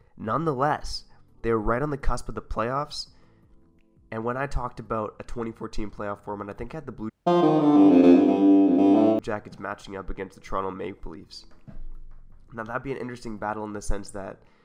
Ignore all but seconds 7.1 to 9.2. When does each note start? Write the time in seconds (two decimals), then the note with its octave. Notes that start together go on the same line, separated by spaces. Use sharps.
7.26 F3
7.43 D#3
7.60 D3
7.76 G2
7.90 F2
8.02 F2
8.15 G2
8.27 G2
8.67 F2
8.78 G2
8.94 A2